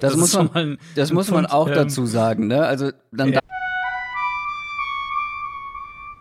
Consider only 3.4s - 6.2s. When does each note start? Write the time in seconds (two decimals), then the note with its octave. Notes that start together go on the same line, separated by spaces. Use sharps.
3.51 F#5
3.84 B5
4.15 D6
4.47 D6
4.79 C#6
5.11 D6
5.43 C#6
5.75 D6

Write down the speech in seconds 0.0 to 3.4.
Das, das muss man, ein, das ein muss Punkt. man auch ähm, dazu sagen. Ne? Also man ja.